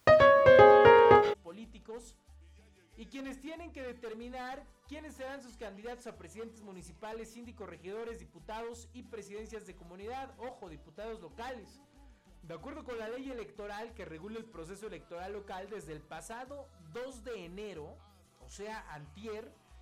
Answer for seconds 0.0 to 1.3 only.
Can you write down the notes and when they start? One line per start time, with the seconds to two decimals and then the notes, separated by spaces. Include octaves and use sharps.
0.07 D#5
0.20 C#5
0.46 C5
0.59 G#4
0.85 A#4
1.11 G#4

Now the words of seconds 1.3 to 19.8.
políticos y quienes tienen que determinar quiénes serán sus candidatos a presidentes municipales, síndicos, regidores, diputados y presidencias de comunidad, ojo, diputados locales. De acuerdo con la ley electoral que regula el proceso electoral local desde el pasado 2 de enero, o sea, antier,